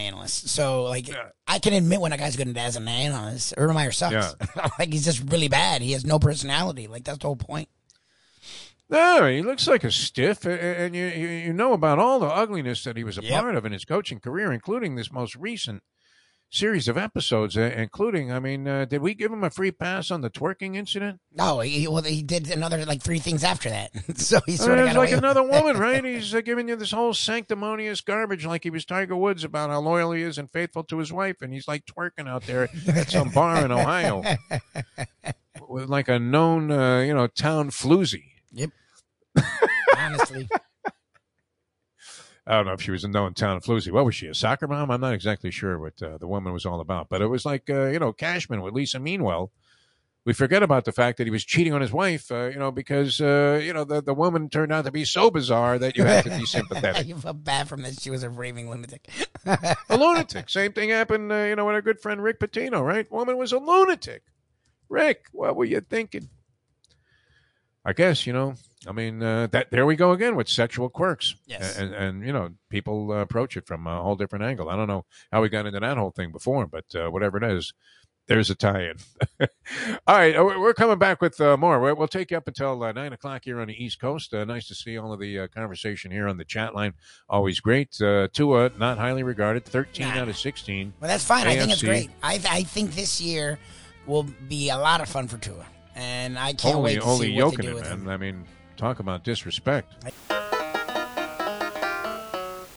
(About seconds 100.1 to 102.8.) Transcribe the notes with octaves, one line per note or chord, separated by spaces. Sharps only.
G#3 A#4 C5
A4 B4
D#3
G#4 A#4
B3
D#4 F4
D#3 D#4 F4
E4 F#4
G#3
D#4 F4
D#3
F4 G4
A3
F#3